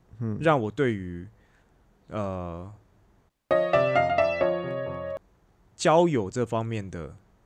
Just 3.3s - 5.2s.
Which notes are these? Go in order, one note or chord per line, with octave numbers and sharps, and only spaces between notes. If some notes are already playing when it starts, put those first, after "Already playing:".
F3 C#5 D#5
C3 D5 E5
F2 D#5 F5
F5
F2 D5 E5
F3 C#5 D#5
C3
F2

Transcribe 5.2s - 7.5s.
交友这方面的